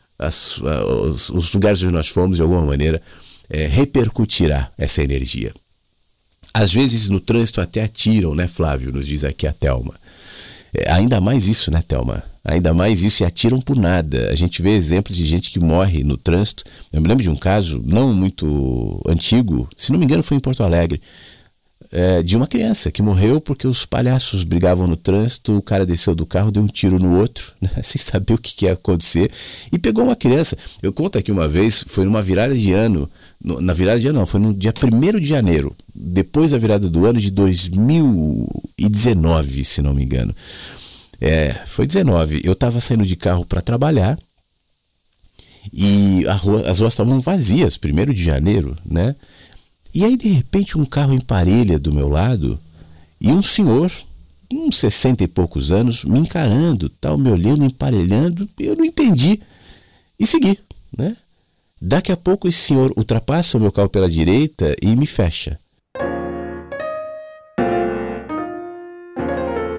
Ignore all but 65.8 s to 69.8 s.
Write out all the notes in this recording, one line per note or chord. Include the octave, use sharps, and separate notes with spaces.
C5
D#2 C#3 F3 C#5
C#5
D#5
C2 A#2 A3 C4 F4
F4
D#4
F4
D#2 C#3 F3 C4
C#5
C5
A#4
A4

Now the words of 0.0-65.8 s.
as, os, os, lugares onde nós fomos, de alguma maneira, é, repercutirá essa energia. Às vezes no trânsito até atiram, né, Flávio? Nos diz aqui a Thelma. Ainda mais isso, né, Thelma? Ainda mais isso e atiram por nada. A gente vê exemplos de gente que morre no trânsito. Eu me lembro de um caso não muito antigo, se não me engano foi em Porto Alegre, é, de uma criança que morreu porque os palhaços brigavam no trânsito, o cara desceu do carro, deu um tiro no outro, né, sem saber o que, que ia acontecer, e pegou uma criança. Eu conto aqui uma vez, foi numa virada de ano, no, na virada de ano não, foi no dia 1 de janeiro, depois da virada do ano de 2019, se não me engano. É, foi 19. Eu estava saindo de carro para trabalhar e rua, as ruas estavam vazias, primeiro de janeiro, né? E aí, de repente, um carro emparelha do meu lado e um senhor, uns 60 e poucos anos, me encarando, tal, me olhando, emparelhando, eu não entendi. E segui, né? Daqui a pouco esse senhor ultrapassa o meu carro pela direita e me fecha.